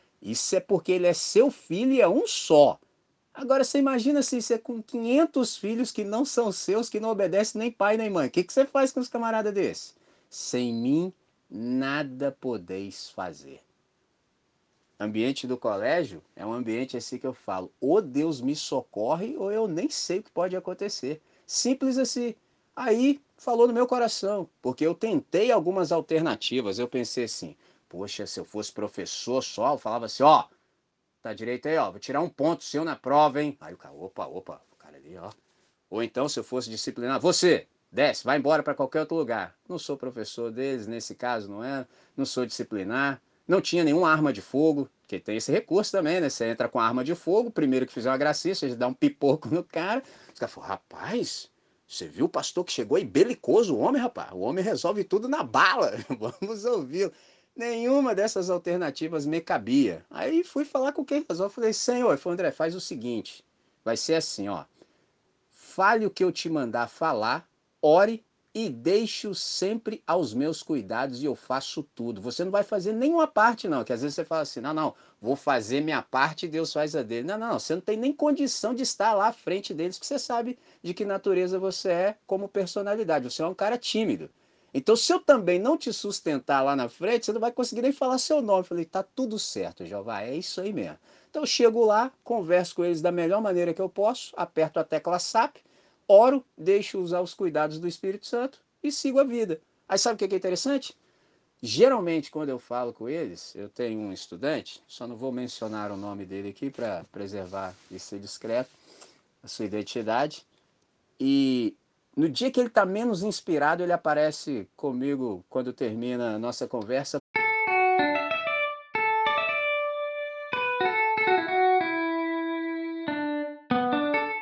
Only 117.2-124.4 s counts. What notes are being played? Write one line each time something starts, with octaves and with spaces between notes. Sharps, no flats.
A4
F#4
D4
E5
E5
D5
A4
D5
E5
D5
B4
F#4
A4
A4
F#4
E4
F#4
E4
D4
B3
D4
A4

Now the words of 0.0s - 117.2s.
Isso é porque ele é seu filho e é um só. Agora você imagina se você é com 500 filhos que não são seus, que não obedecem nem pai nem mãe. O que, que você faz com os camaradas desses? Sem mim, nada podeis fazer. Ambiente do colégio é um ambiente assim que eu falo, ou Deus me socorre, ou eu nem sei o que pode acontecer. Simples assim. Aí falou no meu coração, porque eu tentei algumas alternativas. Eu pensei assim, poxa, se eu fosse professor só, eu falava assim, ó, oh, Tá direito aí, ó. Vou tirar um ponto seu na prova, hein? Aí o cara, opa, opa, o cara ali, ó. Ou então, se eu fosse disciplinar, você, desce, vai embora para qualquer outro lugar. Não sou professor deles, nesse caso, não é? Não sou disciplinar. Não tinha nenhuma arma de fogo, que tem esse recurso também, né? Você entra com arma de fogo, primeiro que fizer uma gracinha, você dá um pipoco no cara. Os caras falam, rapaz, você viu o pastor que chegou aí belicoso, o homem, rapaz? O homem resolve tudo na bala. Vamos ouvir. Nenhuma dessas alternativas me cabia. Aí fui falar com quem resolve. Falei, senhor, falei, André, faz o seguinte: vai ser assim, ó. Fale o que eu te mandar falar, ore e deixe-o sempre aos meus cuidados e eu faço tudo. Você não vai fazer nenhuma parte, não. Que às vezes você fala assim: não, não, vou fazer minha parte e Deus faz a dele. Não, não, você não tem nem condição de estar lá à frente deles, porque você sabe de que natureza você é como personalidade. Você é um cara tímido. Então, se eu também não te sustentar lá na frente, você não vai conseguir nem falar seu nome. Eu falei, tá tudo certo, Jeová, é isso aí mesmo. Então, eu chego lá, converso com eles da melhor maneira que eu posso, aperto a tecla SAP, oro, deixo usar os cuidados do Espírito Santo e sigo a vida. Aí sabe o que é interessante? geralmente, quando eu falo com eles, eu tenho um estudante, só não vou mencionar o nome dele aqui para preservar e ser discreto, a sua identidade. E no dia que ele está menos inspirado, ele aparece comigo quando termina a nossa conversa